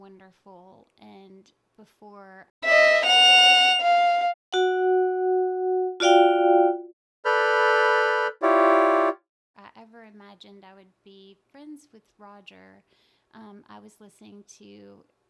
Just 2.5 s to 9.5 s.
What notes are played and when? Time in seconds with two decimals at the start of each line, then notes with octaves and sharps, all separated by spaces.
2.64 D#5 E5
3.07 F#5 F7
3.81 F5
4.53 F#4 F#5
6.00 F4 F#4 D5 F5 G5
7.25 A4 B4 D5 B5 F6 G6
8.42 E4 F4 G4 C#5 D5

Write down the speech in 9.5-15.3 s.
I ever imagined I would be friends with Roger, um, I was listening to